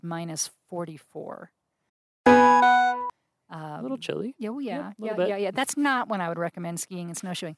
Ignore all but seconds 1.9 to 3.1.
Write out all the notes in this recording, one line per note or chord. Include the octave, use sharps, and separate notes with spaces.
B3 G#5 B5
F#5